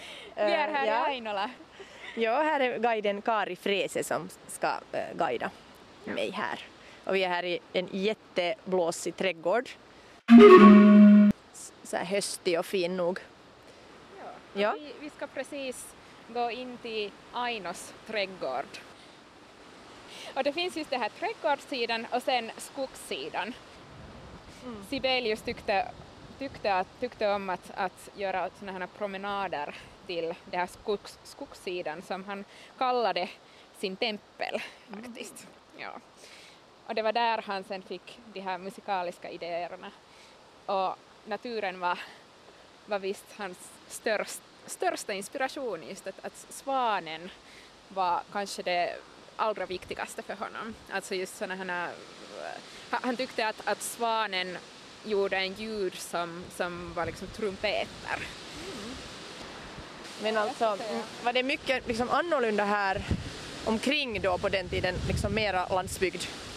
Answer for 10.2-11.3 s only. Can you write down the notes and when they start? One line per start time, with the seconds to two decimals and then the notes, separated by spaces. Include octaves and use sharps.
10.29 A#3
10.39 G#4
10.49 F#4
10.59 G#3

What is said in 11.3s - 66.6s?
Så här höstig och fin nog. Ja. Ja. Vi, vi ska precis gå in till Ainos trädgård. Och det finns just det här trädgårdssidan och sen skogssidan. Mm. Sibelius tyckte, tyckte, att, tyckte om att, att göra sådana här promenader till den här skogs, skogssidan som han kallade sin tempel faktiskt. Ja. Och det var där han sen fick de här musikaliska idéerna. Och naturen var, var visst hans störst, största inspiration, just att, att svanen var kanske det allra viktigaste för honom. Alltså just såna här, han tyckte att, att svanen gjorde en ljud som, som var liksom trumpeter. Men alltså, mm, var det mycket liksom annorlunda här omkring då på den tiden, liksom mera landsbygd?